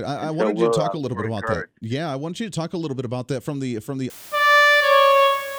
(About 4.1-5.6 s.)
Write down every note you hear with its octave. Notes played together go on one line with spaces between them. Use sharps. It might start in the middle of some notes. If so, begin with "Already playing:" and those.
D5
C#5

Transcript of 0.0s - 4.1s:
I, I wanted so you to talk a little bit about that. Yeah, I wanted you to talk a little bit about that from the from the